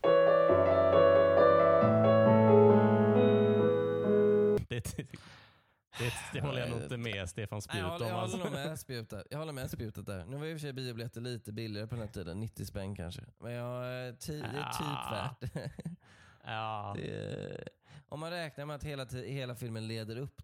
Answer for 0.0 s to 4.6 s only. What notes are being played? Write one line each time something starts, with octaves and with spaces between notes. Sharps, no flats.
E3 C#5
D5
F#2 E5
E5
D5
E3 C#5
C#5
E3 D5
E5
A2 E5
C#5
A2 A4
G#4
G#3
B3
E3
G#3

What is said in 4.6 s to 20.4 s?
Det, det, det, det håller jag nog inte med Stefan Spjut jag, håller, om. jag, Alltså. håller nog med spjutet. jag håller med spjutet där. Nu var i och för sig biobiljetter lite billigare på den här tiden, 90 spänn kanske. Men jag, eh, ti, det är typ Ah. värt Ja. det. Om man räknar med att hela, hela filmen leder upp